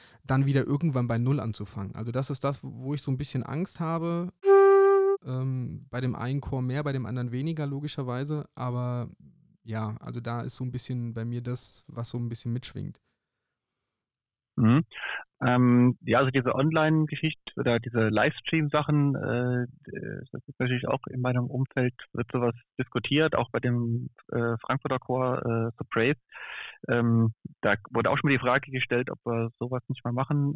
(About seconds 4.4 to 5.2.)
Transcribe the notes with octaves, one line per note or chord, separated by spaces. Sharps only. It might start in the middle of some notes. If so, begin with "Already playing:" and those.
G4